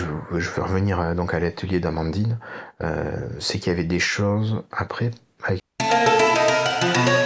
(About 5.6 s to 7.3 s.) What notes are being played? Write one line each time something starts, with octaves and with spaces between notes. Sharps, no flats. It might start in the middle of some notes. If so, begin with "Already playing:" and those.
A3
A#3
A4
E4
D#4
A#4
F#5
F3
B2
C#5